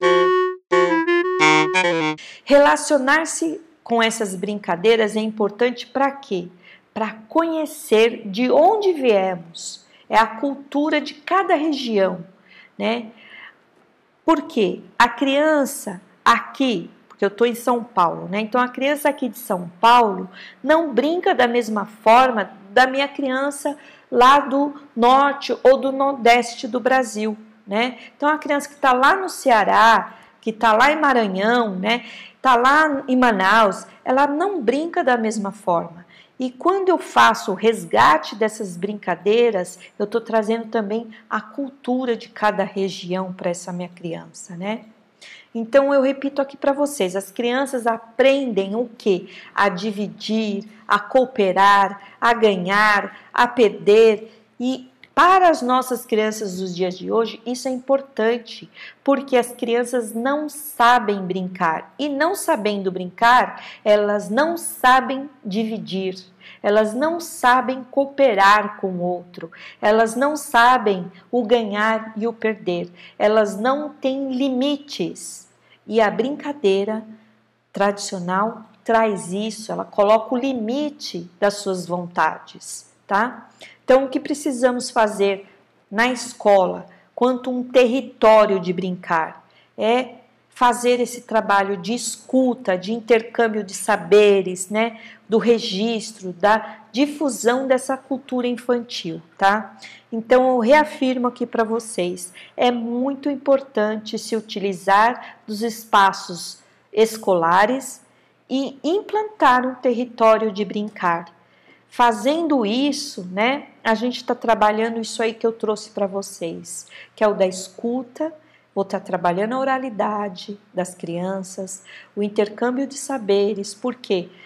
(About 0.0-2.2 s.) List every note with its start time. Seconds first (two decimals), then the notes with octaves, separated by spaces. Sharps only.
0.02 F3 F#4
0.72 F3 F#4
0.90 E4
1.07 F4
1.24 F#4
1.41 D#3
1.74 F#3
1.83 F3
1.92 E3
2.01 D#3